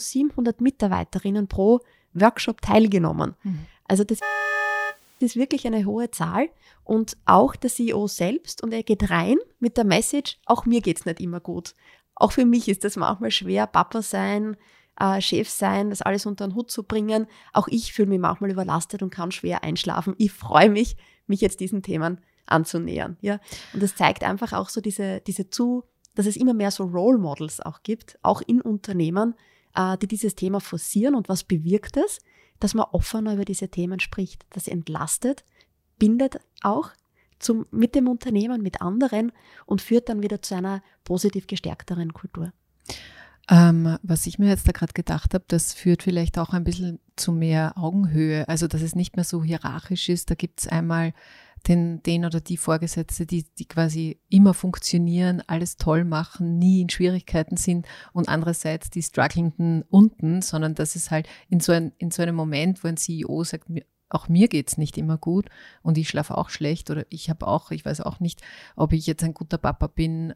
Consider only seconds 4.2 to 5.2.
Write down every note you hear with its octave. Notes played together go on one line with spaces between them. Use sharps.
G#4 D5 G#5